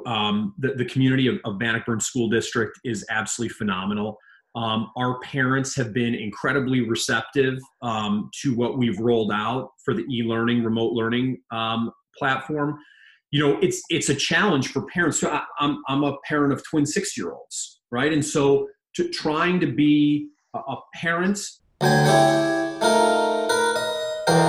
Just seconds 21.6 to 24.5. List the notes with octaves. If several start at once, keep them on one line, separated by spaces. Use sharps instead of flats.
D2 F#3 G5 G#5
E4 G4 G#4 C#5 G5
A3 D#4 F4 A#4
A#4 B4
D#5
B1 E2 B2 A#4 F5 G5